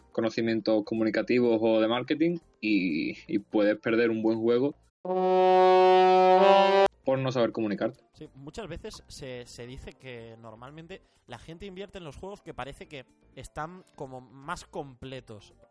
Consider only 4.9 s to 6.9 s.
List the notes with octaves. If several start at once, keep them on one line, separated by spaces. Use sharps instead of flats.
F#3
G3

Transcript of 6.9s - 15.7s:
por no saber comunicarte. Sí, muchas veces se, se dice que normalmente la gente invierte en los juegos que parece que están como más completos.